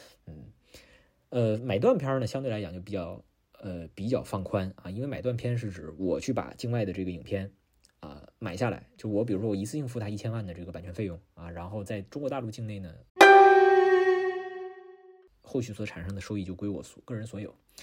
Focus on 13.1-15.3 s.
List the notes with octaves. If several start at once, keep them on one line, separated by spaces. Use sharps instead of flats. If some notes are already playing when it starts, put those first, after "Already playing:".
F#4 G4 G5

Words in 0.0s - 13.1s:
嗯，呃买断片呢相对来讲就比较呃比较放宽啊，因为买断片是指我去把境外的这个影片。啊，买下来就我，比如说我一次性付他一千万的这个版权费用啊，然后在中国大陆境内呢，